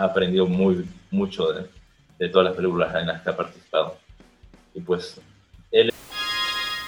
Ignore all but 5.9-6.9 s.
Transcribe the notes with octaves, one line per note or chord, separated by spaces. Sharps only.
C6 D#6 F6 G#6 A#6 C7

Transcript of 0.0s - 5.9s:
ha aprendido muy mucho de, de todas las películas en las que ha participado. Y pues él